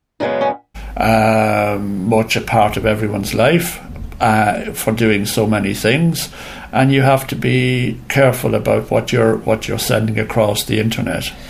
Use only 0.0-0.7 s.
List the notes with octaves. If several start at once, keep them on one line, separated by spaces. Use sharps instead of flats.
F#2 C#3 G#3 B3 D#4
C#4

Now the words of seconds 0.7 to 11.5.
um, much a part of everyone's life uh, for doing so many things, and you have to be careful about what you're what you're sending across the internet.